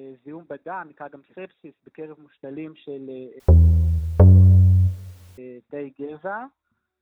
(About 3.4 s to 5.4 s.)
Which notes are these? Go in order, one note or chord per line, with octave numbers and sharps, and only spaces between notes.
E2
F#2